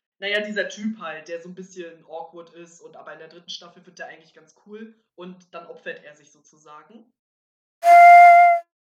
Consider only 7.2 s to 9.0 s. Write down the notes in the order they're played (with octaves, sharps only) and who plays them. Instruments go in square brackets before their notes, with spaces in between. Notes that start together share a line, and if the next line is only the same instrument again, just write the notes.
[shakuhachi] F5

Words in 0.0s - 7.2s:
Naja, dieser Typ halt, der so ein bisschen awkward ist und aber in der dritten Staffel wird der eigentlich ganz cool und dann opfert er sich sozusagen.